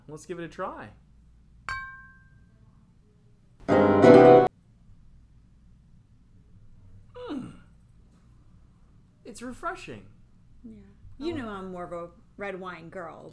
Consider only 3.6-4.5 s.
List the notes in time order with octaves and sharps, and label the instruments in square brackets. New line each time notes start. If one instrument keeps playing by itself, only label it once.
[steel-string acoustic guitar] G2 D#3 G#3 C4
C3 E3 G3 B3 D4 F#4
G4
F#4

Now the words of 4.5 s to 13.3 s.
Mm. It's refreshing. Yeah. You know, I'm more of a red wine girl.